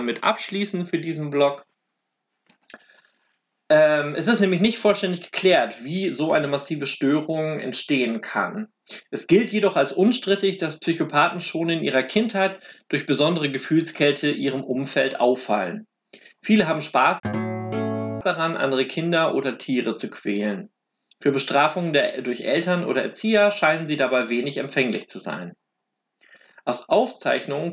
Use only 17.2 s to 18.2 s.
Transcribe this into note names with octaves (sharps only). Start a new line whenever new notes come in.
G#2
A2 F#3
A3 C#4